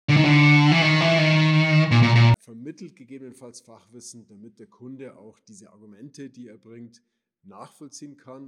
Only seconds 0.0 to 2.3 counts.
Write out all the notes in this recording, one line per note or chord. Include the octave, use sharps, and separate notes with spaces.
D3
D#3
D3
E3
D#3
E3
D#3
A#2
A#2
A#2